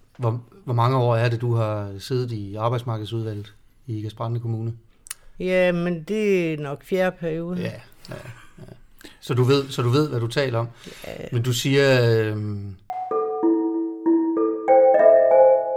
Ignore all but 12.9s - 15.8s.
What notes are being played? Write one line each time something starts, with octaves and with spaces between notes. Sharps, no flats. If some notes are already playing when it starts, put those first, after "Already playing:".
Already playing: F#5
A4
E4
E4
E4
A4
C5 G5
D#5
A4 E5
C5 G#5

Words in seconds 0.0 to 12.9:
Hvor, hvor mange år er det, du har siddet i arbejdsmarkedsudvalget i Gasbrande Kommune? Ja, men det er nok fjerde periode. Ja, ja, ja. Så, du ved, så du ved, hvad du taler om. Ja. Men du siger, øh,